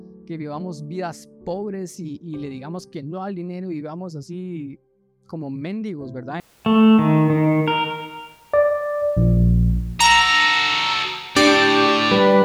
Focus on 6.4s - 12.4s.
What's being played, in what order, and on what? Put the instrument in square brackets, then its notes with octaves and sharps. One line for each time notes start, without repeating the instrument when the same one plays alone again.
[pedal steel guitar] A3
D#3
D#3
A#4
[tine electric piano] D5
A#1
[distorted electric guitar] F#4 A4 [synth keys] A#5
[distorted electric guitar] A2 [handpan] D4 [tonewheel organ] G4 [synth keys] D5
[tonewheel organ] G3 B4